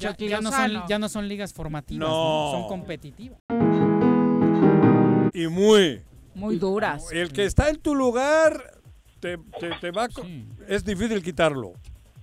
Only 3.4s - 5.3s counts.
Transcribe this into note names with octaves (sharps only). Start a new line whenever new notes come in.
A#3
E3 G#3
E3 G#3
G#3 B3
E3 G#3
D#3 G3
B2 D#3